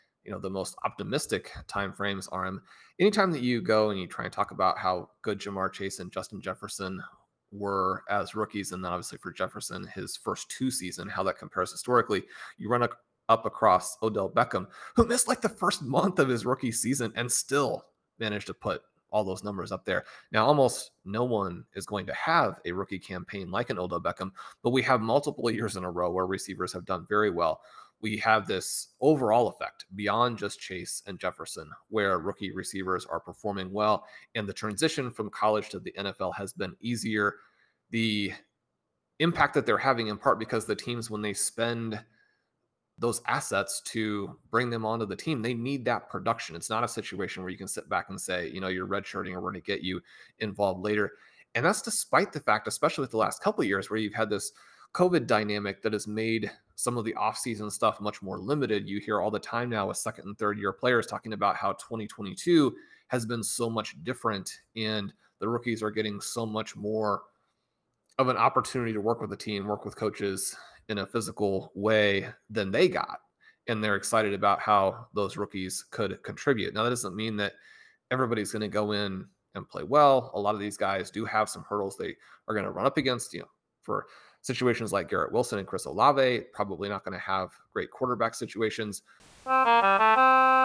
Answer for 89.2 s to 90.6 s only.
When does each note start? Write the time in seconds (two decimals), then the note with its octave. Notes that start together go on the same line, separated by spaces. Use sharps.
89.48 C4
89.65 A#3
89.82 G3
89.99 A3
90.16 C4